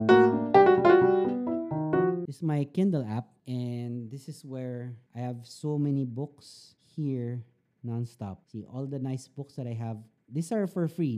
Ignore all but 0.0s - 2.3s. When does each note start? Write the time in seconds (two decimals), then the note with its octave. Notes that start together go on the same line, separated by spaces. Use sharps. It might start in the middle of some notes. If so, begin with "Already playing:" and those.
Already playing: A2
0.09 A#3 F#4
0.32 D4
0.54 G3 G4
0.66 F#4
0.77 G3
0.85 F4
0.89 F#4
1.01 G3
1.24 B3
1.47 E4
1.71 D#3
1.93 F3 F#4